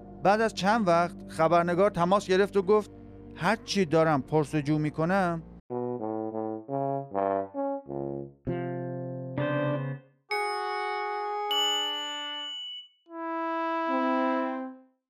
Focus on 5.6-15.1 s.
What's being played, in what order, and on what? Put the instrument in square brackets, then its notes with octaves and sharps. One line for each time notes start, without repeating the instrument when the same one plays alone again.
[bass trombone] B2
A2
A2
C#3
G2
C#4
C#2
[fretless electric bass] C3 F3
[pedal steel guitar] C#3 B3 C5 [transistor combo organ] D4
[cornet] F#4 [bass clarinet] G#4 [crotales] C#7
[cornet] D4 [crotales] F#7
[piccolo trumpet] E4
[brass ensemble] C4